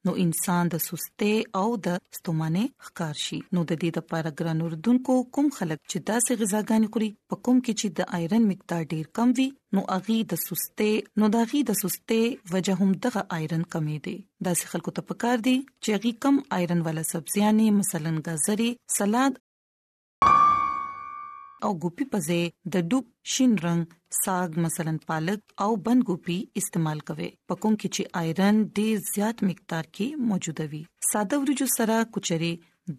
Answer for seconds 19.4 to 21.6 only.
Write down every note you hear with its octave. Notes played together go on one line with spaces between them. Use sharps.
C#6 D6